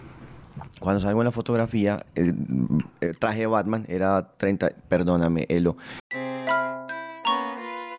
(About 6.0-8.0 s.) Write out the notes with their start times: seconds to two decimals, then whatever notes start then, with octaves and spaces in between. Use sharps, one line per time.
6.11 C3 C4 G#4 B6
6.47 E5 B5 F6
6.89 E4 G6
7.25 A#3 B3 C#4 A#5 C#6
7.58 F4 B4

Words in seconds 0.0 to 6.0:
cuando salgo en la fotografía, el, traje de Batman era 30. Perdóname, Elo.